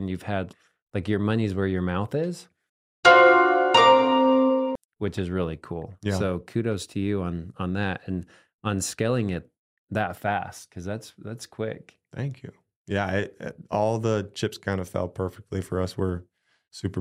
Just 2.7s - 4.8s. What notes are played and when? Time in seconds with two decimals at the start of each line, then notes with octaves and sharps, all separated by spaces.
3.05 D4 F4 F#4 C5
3.74 C4 A#4 A#5 D6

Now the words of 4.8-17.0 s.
which is really cool. Yeah. So kudos to you on on that and on scaling it that fast because that's that's quick. Thank you. Yeah, it, it- uh, all the chips kind of fell perfectly for us. We're super